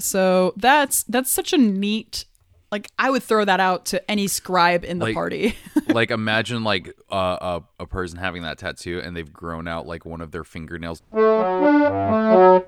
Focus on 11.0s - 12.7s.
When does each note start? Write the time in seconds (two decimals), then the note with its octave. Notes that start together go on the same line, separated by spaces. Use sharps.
11.15 A3
11.38 F#3
11.61 D4
11.84 G2
12.07 A3
12.30 F#3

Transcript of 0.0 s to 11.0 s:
so that's that's such a neat. Like I would throw that out to any scribe in the Like- party. like imagine like uh, a a person having that tattoo and they've grown out like one of their fingernails